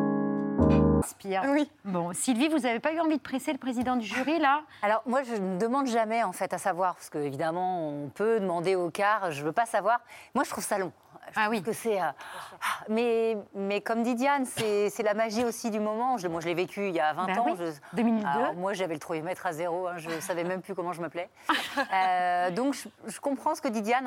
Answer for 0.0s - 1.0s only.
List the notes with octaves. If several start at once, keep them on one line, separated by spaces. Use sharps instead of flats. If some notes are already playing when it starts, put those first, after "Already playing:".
Already playing: D#3 G#3 C#4
D#2 D#3 G#3 C#4 A#4